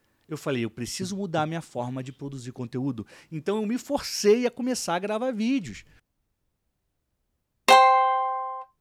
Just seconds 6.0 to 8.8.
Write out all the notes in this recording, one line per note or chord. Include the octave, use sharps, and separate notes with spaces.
C5 G5 C6